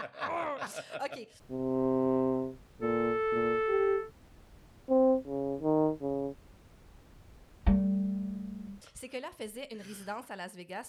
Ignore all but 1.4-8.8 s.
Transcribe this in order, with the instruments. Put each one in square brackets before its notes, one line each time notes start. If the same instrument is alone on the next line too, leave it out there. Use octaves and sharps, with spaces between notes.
[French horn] C3
[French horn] A#2 [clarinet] A4
[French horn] A#2
G4
[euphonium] C4
C#3
D#3
C#3
[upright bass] G3 A3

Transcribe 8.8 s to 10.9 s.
C'est que là, elle faisait une résidence à Las Vegas.